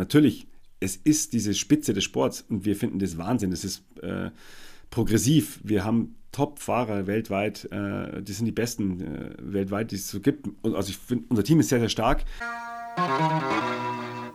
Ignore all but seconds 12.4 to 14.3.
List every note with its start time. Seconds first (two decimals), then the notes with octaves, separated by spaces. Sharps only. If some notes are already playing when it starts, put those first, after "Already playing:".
Already playing: A#3
12.97 F3
13.08 C3
13.18 D#3
13.29 D#3
13.40 C3
13.50 G#2
13.61 A#2